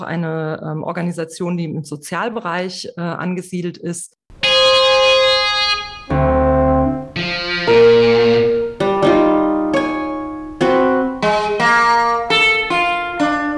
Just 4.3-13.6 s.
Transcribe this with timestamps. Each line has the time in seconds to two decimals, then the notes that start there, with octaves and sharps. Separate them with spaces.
4.44 G#4 C5
6.10 D2 C4
7.16 F3
7.67 A#2 A#4
8.80 G3
9.02 G3 D#4 F4
9.74 C#5 G#5
10.61 C4 F#4 B4
11.22 G#3
11.60 A#3
12.30 A4
12.70 F4
13.20 D4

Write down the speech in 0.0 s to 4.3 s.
eine ähm, Organisation, die im Sozialbereich äh, angesiedelt ist.